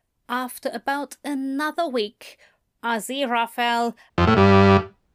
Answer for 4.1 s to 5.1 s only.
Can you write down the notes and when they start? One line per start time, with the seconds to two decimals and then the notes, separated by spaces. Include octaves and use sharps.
4.18 F2
4.27 A2
4.37 G2